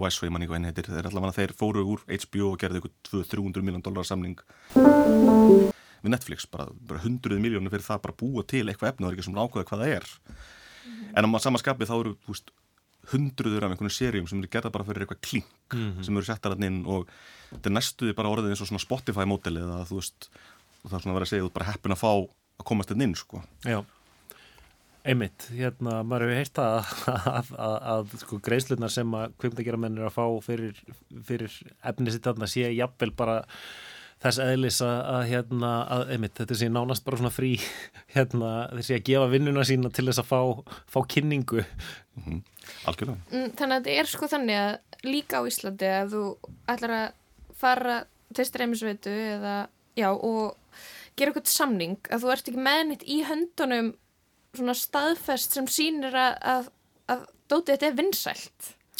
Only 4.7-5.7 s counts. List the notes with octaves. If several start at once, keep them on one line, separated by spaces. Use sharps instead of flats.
C4
D4
A3
C4
A3
G3